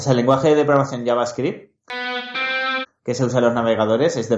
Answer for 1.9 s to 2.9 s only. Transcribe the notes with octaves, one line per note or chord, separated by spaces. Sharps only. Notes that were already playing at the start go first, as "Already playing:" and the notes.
Already playing: B3
C4